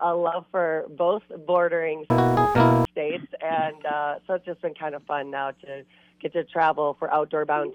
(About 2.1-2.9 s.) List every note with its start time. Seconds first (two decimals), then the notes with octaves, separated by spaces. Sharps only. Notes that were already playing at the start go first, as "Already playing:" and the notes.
Already playing: B2 A#3 E4
2.18 F#4
2.37 G#4
2.55 B2 A#3 E4 A#4